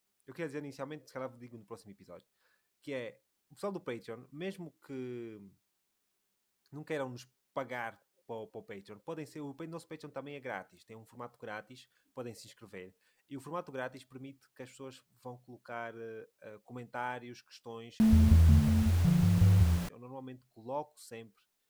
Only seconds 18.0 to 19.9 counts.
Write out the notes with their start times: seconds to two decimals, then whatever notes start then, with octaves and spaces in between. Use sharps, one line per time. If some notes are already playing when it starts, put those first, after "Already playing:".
Already playing: A3
18.12 E2
18.31 E2
18.48 D3 A3
18.67 F2
18.86 F2
19.04 D3 F3
19.22 G2
19.41 G2
19.60 E2